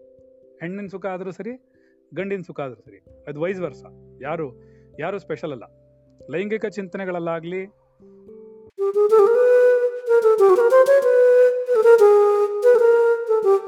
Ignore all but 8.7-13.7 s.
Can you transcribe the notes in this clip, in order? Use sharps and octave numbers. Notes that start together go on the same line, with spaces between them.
G4
G#4
A4
G4
A#4
B4
A#4
A4
G4
F#4
B4
A#4
C5
C#5
B4
B4
A4
A#4
G#4
B4
A4
A#4
A4
G4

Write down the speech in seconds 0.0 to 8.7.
ಹೆಣ್ಣಿನ ಸುಖ ಆದ್ರೂ ಸರಿ, ಗಂಡಿನ ಸುಖ ಆದ್ರೂ ಸರಿ, ಅದು ವೈಸ್ ವರ್ಷ ಯಾರು? ಯಾರು ಸ್ಪೆಷಲ್ ಅಲ್ಲ. ಲೈಂಗಿಕ ಚಿಂತನೆಗಳಲ್ಲಾಗ್ಲಿ